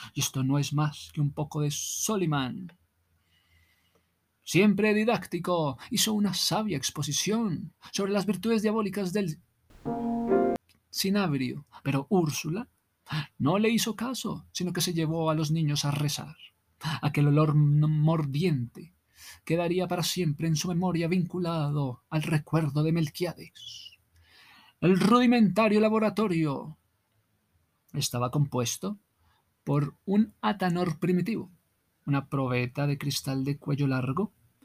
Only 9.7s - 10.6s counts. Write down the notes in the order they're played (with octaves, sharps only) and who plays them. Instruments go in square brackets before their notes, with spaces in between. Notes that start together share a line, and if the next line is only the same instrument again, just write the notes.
[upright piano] C#3 [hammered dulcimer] A#3
[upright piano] G3 C4 F4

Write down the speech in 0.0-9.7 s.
Y esto no es más que un poco de Soliman siempre didáctico, hizo una sabia exposición sobre las virtudes diabólicas del